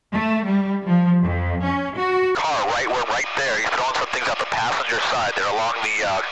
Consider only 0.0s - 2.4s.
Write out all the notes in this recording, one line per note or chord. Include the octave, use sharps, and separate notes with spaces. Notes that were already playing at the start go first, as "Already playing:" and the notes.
A3
G3
F3
F2
C#4
F#4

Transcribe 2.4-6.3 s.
car right right there. He's throwing some things out the passenger side. They're along the uh,